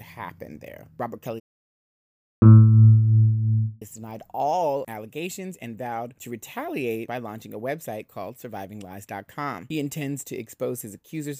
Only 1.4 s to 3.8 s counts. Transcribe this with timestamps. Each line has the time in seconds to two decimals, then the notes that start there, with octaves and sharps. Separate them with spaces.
2.42 A2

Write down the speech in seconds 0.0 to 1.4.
happened there. Robert Kelly